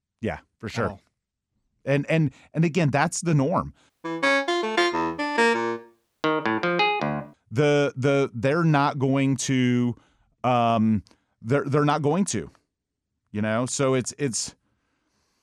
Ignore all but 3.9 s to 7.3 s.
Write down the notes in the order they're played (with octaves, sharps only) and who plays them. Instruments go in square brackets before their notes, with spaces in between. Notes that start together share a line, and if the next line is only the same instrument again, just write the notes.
[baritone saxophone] E3
C#4
F4
A3
F4
E2
D4
A#3
A#2
[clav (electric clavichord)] D#3
A2
F3
G#4
D2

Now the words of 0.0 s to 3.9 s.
Yeah, for sure. and and and again that's the norm